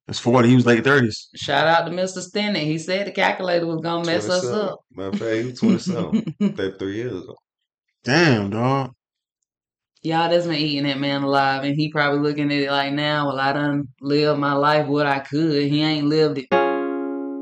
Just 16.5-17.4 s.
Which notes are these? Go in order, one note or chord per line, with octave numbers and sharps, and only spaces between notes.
C#4 F4 G#4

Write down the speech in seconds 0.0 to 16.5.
that's forty. He was late thirties. Shout out to Mr. Stennett. He said the calculator was gonna mess us up. Matter of fact, he was twenty seven. thirty three years ago. Damn, dog. Y'all that's been eating that man alive, and he probably looking at it like now. Well, I done lived my life what I could. He ain't lived it.